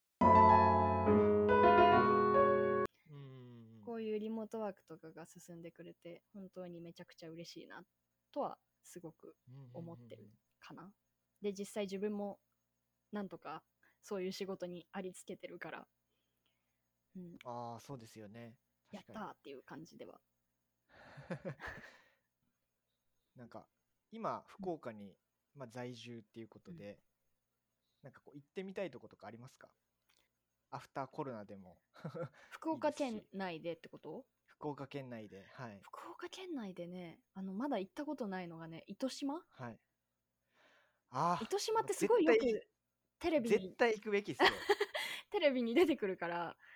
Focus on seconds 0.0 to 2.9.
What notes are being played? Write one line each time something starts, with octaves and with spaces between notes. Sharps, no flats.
F#2 F3 A3 B5
A5
G#5
G#2 G#3
B4
F4
F4
B2 G#3 F#4
C#5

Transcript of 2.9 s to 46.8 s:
うん。こういうリモートワークとかが進んでくれて本当にめちゃくちゃ嬉しいなとはすごく思ってるかな。で実際自分もなんとかそういう仕事にありつけてるから、うん、ああそうですよね。やっ確かに。たーっていう感じでは。なんか今福岡に、まあ、在住っていうことで、なんかこう行ってみたいとことかありますか？アフターコロナでも。福岡いいですし県内でってこと？福岡県内ではい。福岡県内でねあのまだ行ったことないのがね糸島？はい。ああ糸島ってすごいよくテレビ絶に対行くべきですよ。テレビに出てくるから